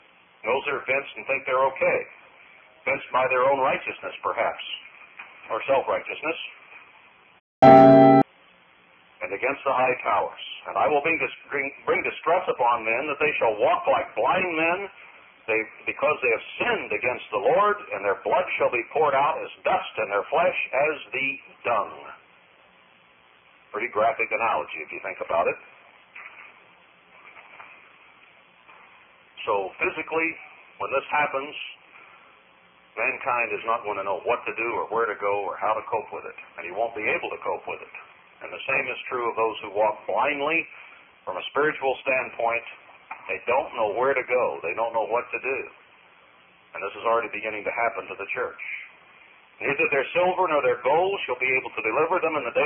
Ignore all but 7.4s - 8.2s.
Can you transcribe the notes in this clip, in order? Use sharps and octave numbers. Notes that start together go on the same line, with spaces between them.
C#3 G3 A#3 E5 G5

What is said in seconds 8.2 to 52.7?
and against the high towers. And I will bring, bring, bring distress upon men that they shall walk like blind men, they, because they have sinned against the Lord, and their blood shall be poured out as dust, and their flesh as the dung. Pretty graphic analogy if you think about it. So physically, when this happens, mankind is not going to know what to do or where to go or how to cope with it, and he won't be able to cope with it. And the same is true of those who walk blindly from a spiritual standpoint. They don't know where to go. They don't know what to do. And this is already beginning to happen to the church. Neither their silver nor their gold shall be able to deliver them in the day